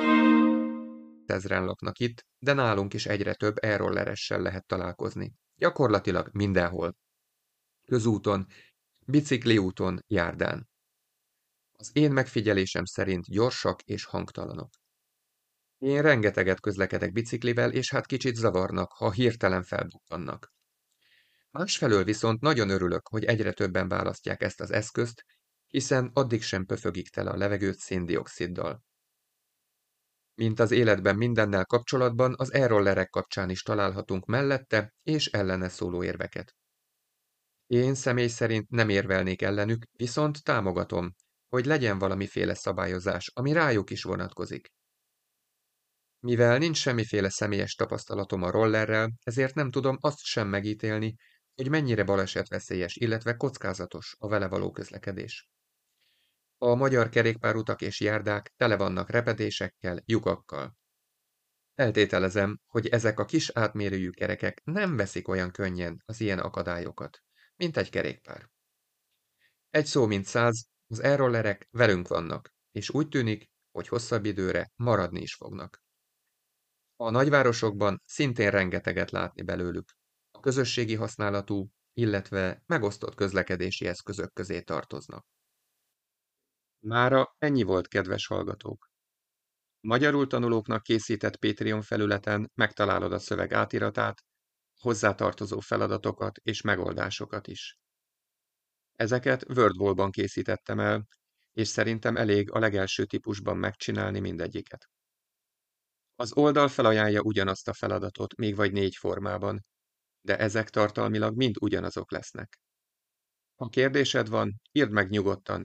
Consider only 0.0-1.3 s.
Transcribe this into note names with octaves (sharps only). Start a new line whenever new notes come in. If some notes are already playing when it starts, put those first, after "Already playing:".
Already playing: A#3 D#4 C5